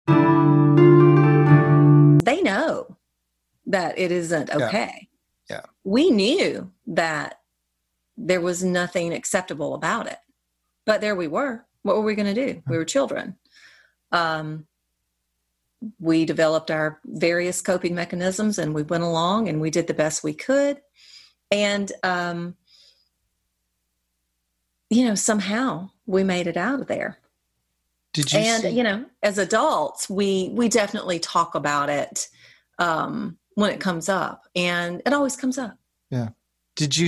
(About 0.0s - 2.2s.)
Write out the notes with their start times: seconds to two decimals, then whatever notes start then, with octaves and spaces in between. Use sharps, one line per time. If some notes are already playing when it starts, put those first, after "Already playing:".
0.07 D3 G3 D4 E4
0.77 F4
1.00 G4
1.16 G4
1.23 A4
1.46 D3 A3 D4